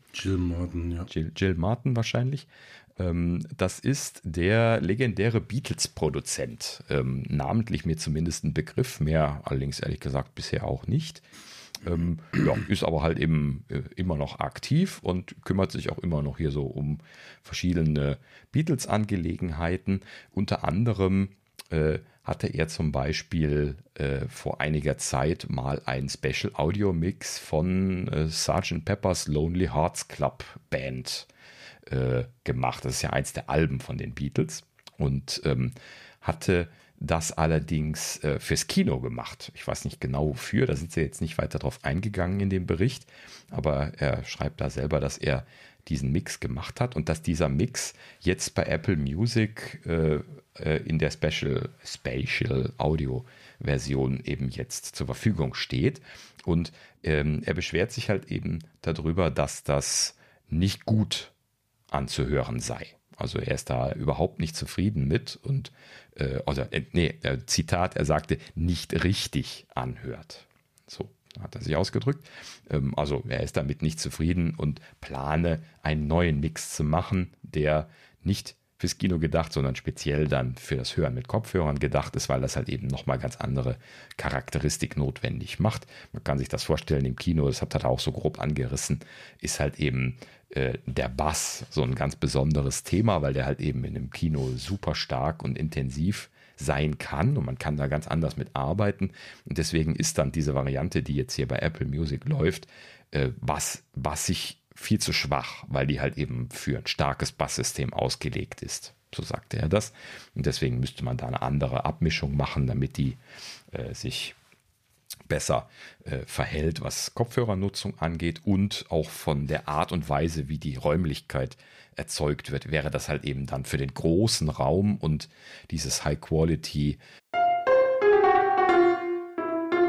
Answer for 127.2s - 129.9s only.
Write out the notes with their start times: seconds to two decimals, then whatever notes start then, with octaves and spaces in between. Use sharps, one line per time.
127.34 F5
127.67 C5
128.02 G#4
128.13 G4
128.24 F#4
128.35 G4
128.58 F#4
128.69 F4
129.38 E4
129.72 F4